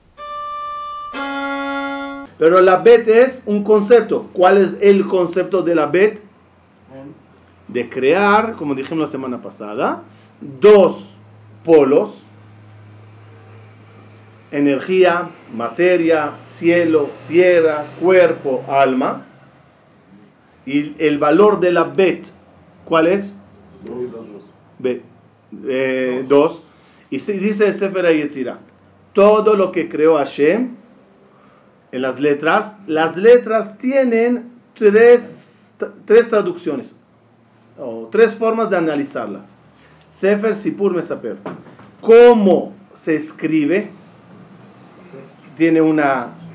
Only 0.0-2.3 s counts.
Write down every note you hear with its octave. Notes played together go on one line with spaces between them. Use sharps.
D5
C#4 F5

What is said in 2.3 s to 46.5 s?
Pero la bet es un concepto. ¿Cuál es el concepto de la bet? De crear, como dijimos la semana pasada, dos polos. Energía, materia, cielo, tierra, cuerpo, alma. Y el valor de la bet, ¿cuál es? Bet. Eh, dos. Y se dice el Sefer Yetzirah todo lo que creó Hashem en las letras, las letras tienen tres, tres traducciones o tres formas de analizarlas. Sefer Sipur Mesaper. ¿Cómo se escribe? Tiene una,